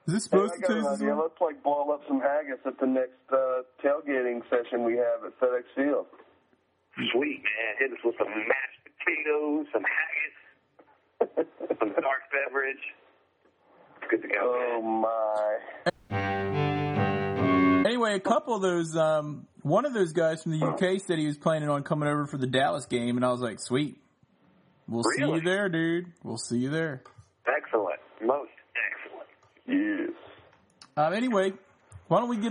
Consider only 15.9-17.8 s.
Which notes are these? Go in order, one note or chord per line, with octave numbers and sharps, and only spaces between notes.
G2 G3
D3
G2
F#2